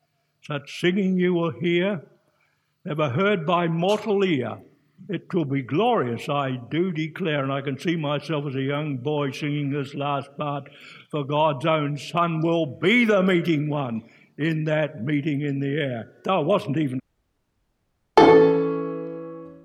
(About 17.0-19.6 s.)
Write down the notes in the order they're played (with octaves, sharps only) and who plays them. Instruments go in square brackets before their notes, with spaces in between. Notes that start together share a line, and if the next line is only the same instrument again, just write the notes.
[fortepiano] E3 C#4 [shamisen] A4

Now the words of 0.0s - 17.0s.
Such singing you will hear, never heard by mortal ear. It will be glorious, I do declare, and I can see myself as a young boy singing this last part, for God's own Son will be the meeting one in that meeting in the air. Though I wasn't even